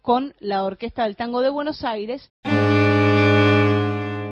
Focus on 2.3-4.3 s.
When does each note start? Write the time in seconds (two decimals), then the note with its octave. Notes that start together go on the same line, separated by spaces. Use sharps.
2.46 G#2 D4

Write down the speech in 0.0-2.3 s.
Con la Orquesta del Tango de Buenos Aires